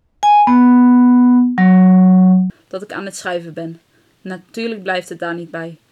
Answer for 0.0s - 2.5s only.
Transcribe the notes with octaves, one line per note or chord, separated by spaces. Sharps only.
G#5
B3
F#3